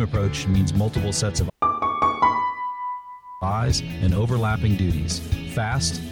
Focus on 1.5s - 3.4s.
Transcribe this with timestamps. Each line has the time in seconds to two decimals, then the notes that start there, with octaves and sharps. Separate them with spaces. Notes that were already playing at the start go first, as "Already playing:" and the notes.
1.62 D6
1.82 C#6
2.02 C#6
2.22 B5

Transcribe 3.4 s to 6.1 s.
eyes and overlapping duties. Fast,